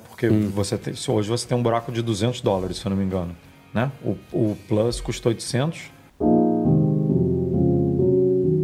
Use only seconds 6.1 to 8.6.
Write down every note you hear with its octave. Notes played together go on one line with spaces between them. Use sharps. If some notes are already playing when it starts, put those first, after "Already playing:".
A#2 F3 A#3 D#4 G#4
C3 D#3 G#3 C4
F2 C3 F#3
F2 C#3 G#3 C4 F4
C3 F#3 C#4
D#3 F#3